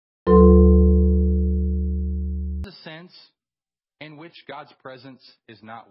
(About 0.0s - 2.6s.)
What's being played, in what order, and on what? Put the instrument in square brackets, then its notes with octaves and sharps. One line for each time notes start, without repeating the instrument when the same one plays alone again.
[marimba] D2 F#3 F4 A4 B4 C6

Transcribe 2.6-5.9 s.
a sense in which God's presence is not